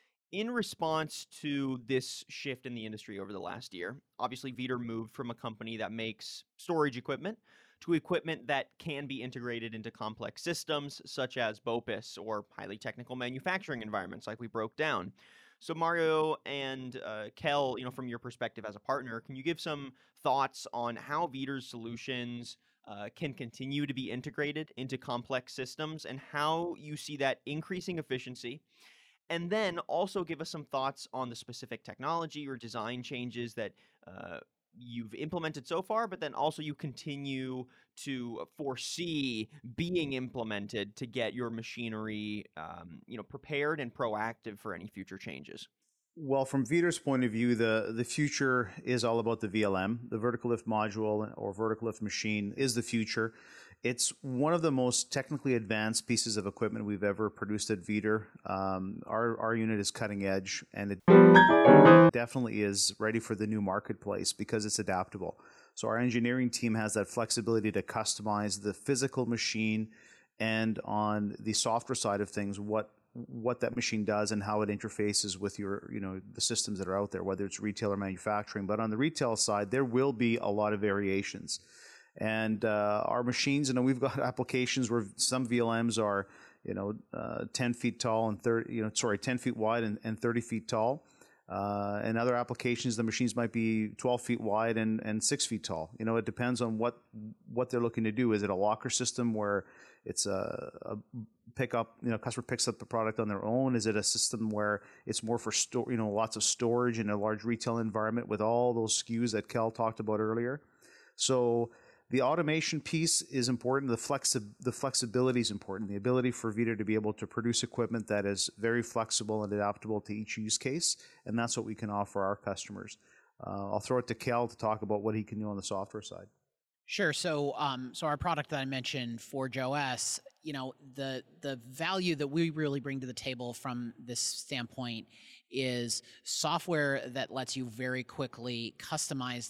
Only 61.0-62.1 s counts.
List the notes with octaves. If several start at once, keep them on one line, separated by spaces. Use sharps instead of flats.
F3 G3 B3
A#5 G6 G#6
E4 G#4 D5
D3 D#3 G3 B3 G#4 C#5
E3 C5 D#6